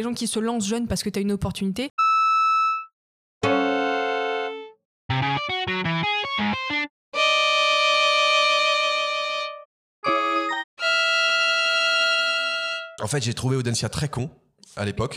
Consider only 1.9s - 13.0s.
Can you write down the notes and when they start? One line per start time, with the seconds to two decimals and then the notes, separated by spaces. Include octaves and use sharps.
1.98 E6
3.43 C#4 A4 C5 F5 F#5
5.10 C3
5.22 C#3
5.37 D5
5.49 F#4
5.67 F#3
5.85 E3
6.03 G#4
6.24 C#5
6.38 G#2
6.53 C5
6.70 D4
7.15 D5 D#5
10.04 E4 G#4 C#5 D6
10.36 D#6
10.49 G5 A#5 A#6
10.79 E5 F6